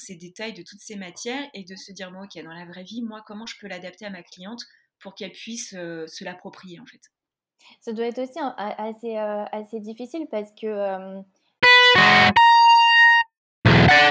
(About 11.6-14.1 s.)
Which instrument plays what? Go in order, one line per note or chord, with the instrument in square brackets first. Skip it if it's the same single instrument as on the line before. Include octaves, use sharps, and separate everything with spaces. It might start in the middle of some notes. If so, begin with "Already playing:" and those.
[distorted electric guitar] B4
G#3 F#4
A#5
B1 E2
D5 F#5